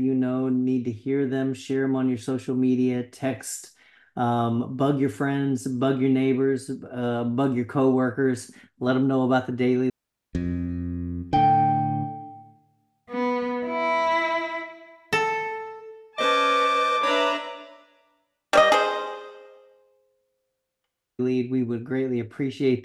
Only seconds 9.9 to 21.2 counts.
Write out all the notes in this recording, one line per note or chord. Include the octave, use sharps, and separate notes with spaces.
F2
A2 D3 G5
B3
E4
A4
C#4 B4 C5 D#5 A5 D6
D4 B4 C#5 D5 E5 A#5
G3 C#5 D#5
G#4 C5